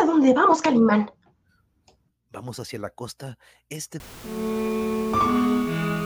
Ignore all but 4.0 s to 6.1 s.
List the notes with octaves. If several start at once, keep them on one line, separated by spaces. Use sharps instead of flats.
F#3 A3
D6
G#3 B3 C#6
E3 G#3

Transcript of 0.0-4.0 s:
a dónde vamos, Calimán. Vamos hacia la costa este